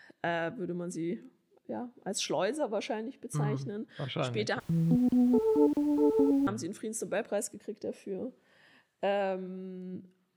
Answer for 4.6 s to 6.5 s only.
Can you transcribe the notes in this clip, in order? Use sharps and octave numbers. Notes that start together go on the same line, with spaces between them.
E3
B3
B3
A4
D4
D4
A4
C#4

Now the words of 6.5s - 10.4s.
haben sie den Friedensnobelpreis gekriegt dafür. Ähm,